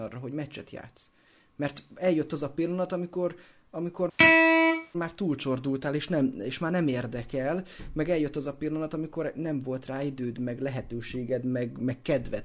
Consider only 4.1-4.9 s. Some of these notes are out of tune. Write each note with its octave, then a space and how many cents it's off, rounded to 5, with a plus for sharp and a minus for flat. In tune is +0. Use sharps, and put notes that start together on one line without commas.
E4 -20